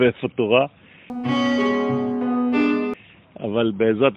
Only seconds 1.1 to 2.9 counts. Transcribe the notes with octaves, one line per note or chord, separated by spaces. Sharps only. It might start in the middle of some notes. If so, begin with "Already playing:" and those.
Already playing: B3
B2 C#4
G#3
B2
B3
G#3 D4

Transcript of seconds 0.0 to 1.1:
ואיפה תורה,